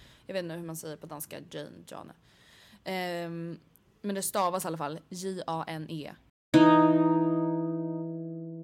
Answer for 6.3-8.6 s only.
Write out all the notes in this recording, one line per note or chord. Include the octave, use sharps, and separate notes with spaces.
E3 D#4